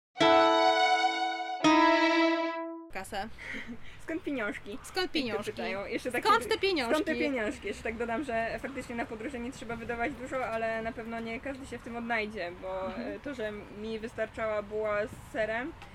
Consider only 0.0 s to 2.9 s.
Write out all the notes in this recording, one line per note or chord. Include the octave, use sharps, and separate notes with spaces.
E4 A4 F#5
D#4 E4